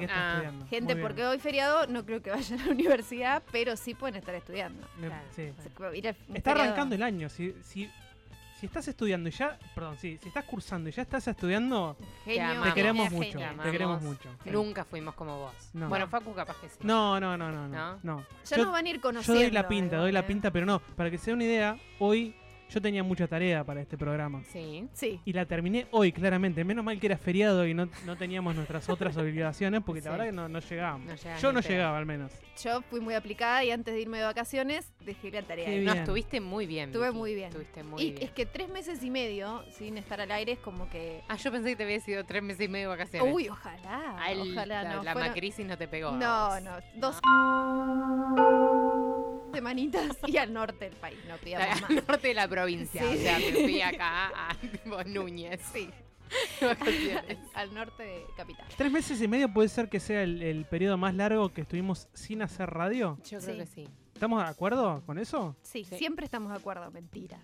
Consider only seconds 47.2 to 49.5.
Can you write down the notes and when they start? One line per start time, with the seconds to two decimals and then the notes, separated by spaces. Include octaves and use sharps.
47.24 C4 C6 F6
48.37 A#4 C5 A5